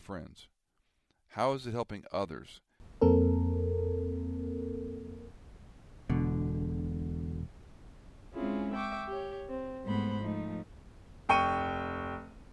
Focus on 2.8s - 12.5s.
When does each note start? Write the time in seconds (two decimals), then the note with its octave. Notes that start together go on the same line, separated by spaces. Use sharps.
3.01 F2 A#3 C4 A4 A#4
6.09 E1 B2 D3
8.33 G#3 C4 C#4 E4 F4 G#4
8.73 E5 G5 C#6 D6
9.08 G4 C#5
9.49 C4
9.84 G#2 G3 A3 B3 C5 B5
10.19 F3 A3 D#4
11.29 F1 G5 C#6 C#7 D#7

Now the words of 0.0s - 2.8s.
friends? How is it helping others?